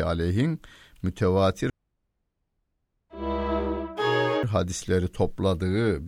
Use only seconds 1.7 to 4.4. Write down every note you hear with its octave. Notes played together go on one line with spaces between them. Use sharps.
C#2 G3 E4
B2 D#4 G#4 A#4 C#5